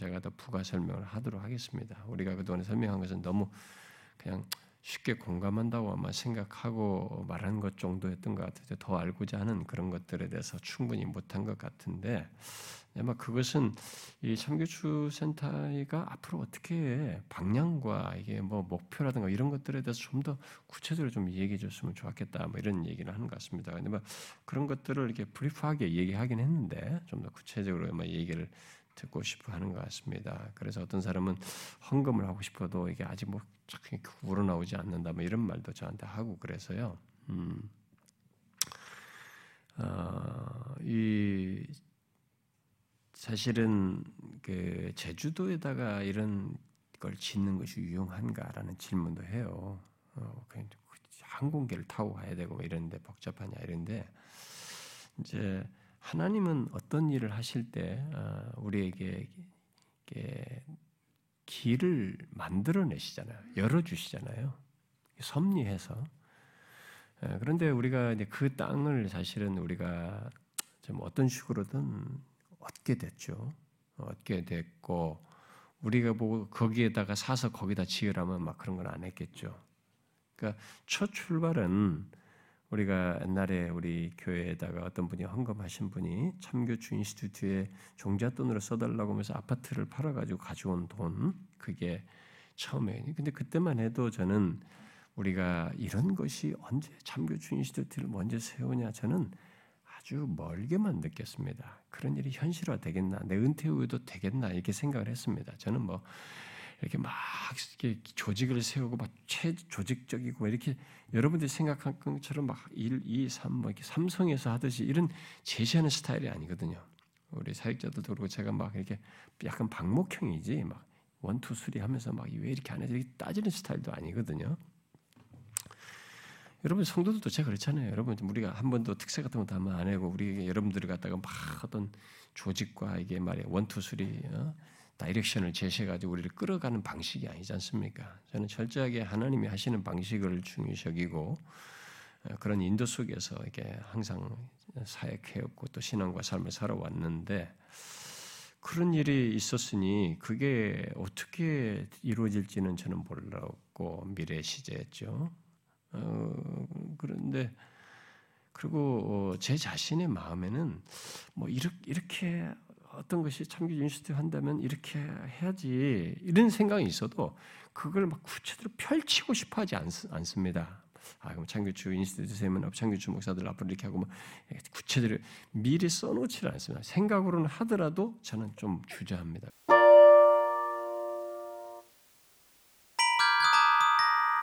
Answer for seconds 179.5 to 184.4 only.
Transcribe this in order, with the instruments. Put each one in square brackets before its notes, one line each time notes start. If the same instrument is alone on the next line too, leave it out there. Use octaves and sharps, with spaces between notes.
[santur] F4 A#4 D5
[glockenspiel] A#5 B5 B6 D7 F#7
D6 F6 G6 G#6
D#6 F#6 G#6
A5 A#5 D6 D#6 G#6
D#6
A#6